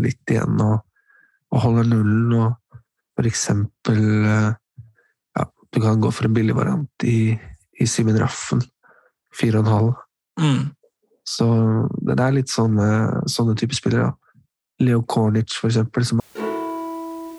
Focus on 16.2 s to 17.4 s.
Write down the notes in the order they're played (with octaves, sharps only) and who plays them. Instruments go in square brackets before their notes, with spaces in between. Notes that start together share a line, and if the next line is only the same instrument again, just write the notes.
[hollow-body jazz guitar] E4 F#4 A4 A#4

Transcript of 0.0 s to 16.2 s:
litt igjen og, og holder nullen, og for eksempel eh, ja, Du kan gå for en billig variant i, i Simen Raffen, 4,5. Mm. Så det er litt sånne, sånne typer spillere. da. Leo Kornic, for eksempel, som